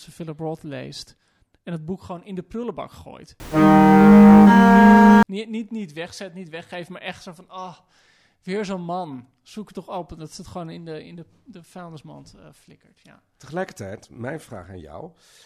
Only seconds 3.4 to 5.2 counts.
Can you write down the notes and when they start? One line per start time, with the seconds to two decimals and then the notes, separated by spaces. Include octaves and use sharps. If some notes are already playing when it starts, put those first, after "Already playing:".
3.54 D#3 G3
4.00 G#3
4.45 G3 A#3
4.76 G#3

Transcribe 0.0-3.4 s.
ze Philip Roth leest. En het boek gewoon in de prullenbak gooit.